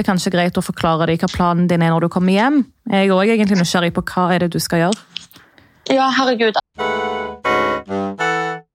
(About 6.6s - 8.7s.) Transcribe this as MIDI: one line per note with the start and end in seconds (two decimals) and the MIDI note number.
6.78 7.33 39
6.78 7.33 56
6.78 7.33 57
6.78 7.33 71
6.78 7.33 78
7.45 7.76 38
7.45 7.76 44
7.45 7.76 61
7.45 7.76 66
7.45 7.76 71
7.45 7.76 75
7.88 8.08 43
8.19 8.53 52
8.19 8.53 69
8.19 8.53 78